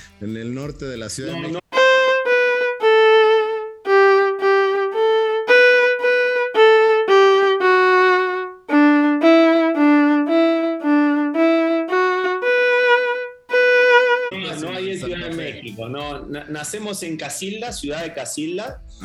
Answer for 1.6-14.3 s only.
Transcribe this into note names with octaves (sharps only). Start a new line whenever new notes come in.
C5
B4
A4
G4
G4
A4
B4
B4
A4
G4
F#4
D4
E4
D4
E4
D4
E4
F#4
B4
B4